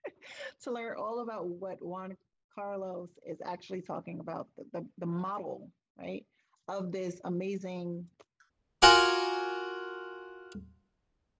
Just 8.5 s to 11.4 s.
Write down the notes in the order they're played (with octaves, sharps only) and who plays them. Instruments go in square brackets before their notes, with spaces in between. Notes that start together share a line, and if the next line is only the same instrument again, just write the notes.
[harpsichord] F4 F#4 A#4 F#5 G#5 D6